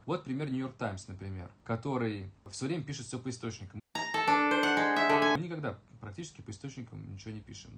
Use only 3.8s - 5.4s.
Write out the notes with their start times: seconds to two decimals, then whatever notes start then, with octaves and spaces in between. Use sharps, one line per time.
3.95 A#5
4.14 A4
4.27 D4
4.51 C5
4.63 F#5
4.77 G#3
4.96 E5
5.09 D3
5.22 G#5